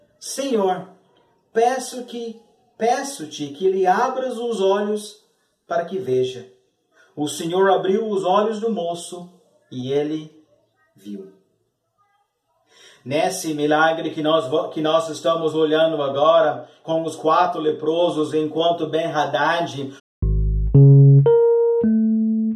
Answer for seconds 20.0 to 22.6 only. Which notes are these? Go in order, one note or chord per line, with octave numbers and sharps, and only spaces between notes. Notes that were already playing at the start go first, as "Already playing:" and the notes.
G#1
C#3
A#4
A3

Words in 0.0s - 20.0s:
Senhor, peço que peço-te que lhe abras os olhos para que veja. O Senhor abriu os olhos do moço e ele viu. Nesse milagre que nós, que nós estamos olhando agora, com os quatro leprosos, enquanto Ben-Hadad,